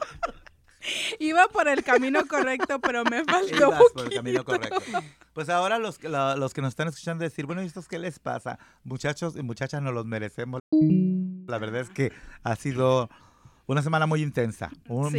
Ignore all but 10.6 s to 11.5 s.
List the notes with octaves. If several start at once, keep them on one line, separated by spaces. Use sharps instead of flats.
D#4
D#3
F#3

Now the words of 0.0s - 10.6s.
iba por el camino correcto, pero me faltó Ibas por el camino correcto. Pues ahora los, la- los que nos están escuchando decir, bueno, ¿y estos qué les pasa? Muchachos y muchachas nos los merecemos.